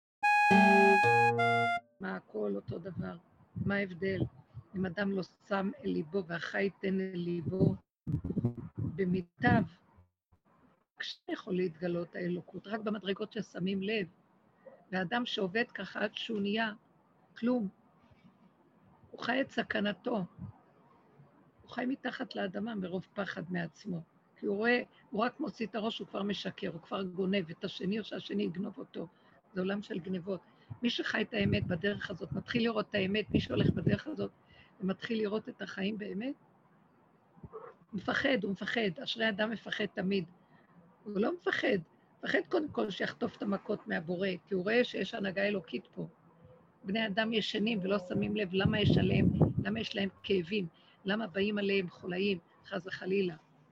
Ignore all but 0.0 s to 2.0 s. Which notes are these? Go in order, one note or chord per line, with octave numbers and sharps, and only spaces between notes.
G#5
G3 A3 G4
A#2
F5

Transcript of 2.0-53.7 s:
מה, הכל אותו דבר. מה ההבדל? אם אדם לא שם אל ליבו והחי ייתן אל ליבו במיטב, כשיכול להתגלות האלוקות, רק במדרגות ששמים לב. ואדם שעובד ככה עד שהוא נהיה כלום, הוא חי את סכנתו. הוא חי מתחת לאדמה מרוב פחד מעצמו. כי הוא רואה, הוא רק מוציא את הראש, הוא כבר משקר, הוא כבר גונב את השני, או שהשני יגנוב אותו. זה עולם של גנבות. מי שחי את האמת בדרך הזאת, מתחיל לראות את האמת, מי שהולך בדרך הזאת ומתחיל לראות את החיים באמת, מפחד, הוא מפחד. אשרי אדם מפחד תמיד. הוא לא מפחד. מפחד קודם כל שיחטוף את המכות מהבורא, כי הוא רואה שיש הנהגה אלוקית פה. בני אדם ישנים ולא שמים לב למה יש עליהם, למה יש להם כאבים? למה באים עליהם חולאים, חס וחלילה?